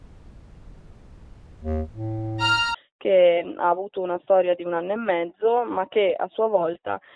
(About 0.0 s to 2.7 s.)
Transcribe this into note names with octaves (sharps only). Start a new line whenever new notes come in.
D#2
A2
A#5 F6